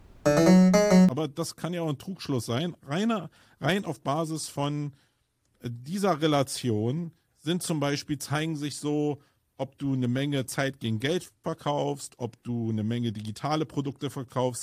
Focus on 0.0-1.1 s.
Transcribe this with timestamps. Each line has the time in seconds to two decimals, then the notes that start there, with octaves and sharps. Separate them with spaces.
0.26 D3
0.37 E3
0.46 F#3
0.74 G#3
0.91 F#3